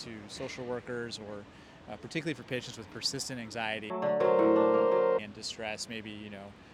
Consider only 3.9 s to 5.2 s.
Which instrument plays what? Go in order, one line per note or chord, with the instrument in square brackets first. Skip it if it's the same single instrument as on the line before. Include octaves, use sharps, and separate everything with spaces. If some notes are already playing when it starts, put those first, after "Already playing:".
Already playing: [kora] F#3 A3
D3
[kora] F#3 [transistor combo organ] A#4 C5
[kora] A2
D4
A#3
F#3